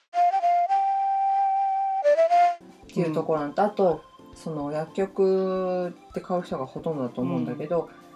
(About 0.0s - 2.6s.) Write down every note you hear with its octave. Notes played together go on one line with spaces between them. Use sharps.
F5
G5
F5
G5
D5
E5
F5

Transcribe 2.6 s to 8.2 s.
っていうところなんと、あとその薬局で買う人がほとんどだと思うんだけど、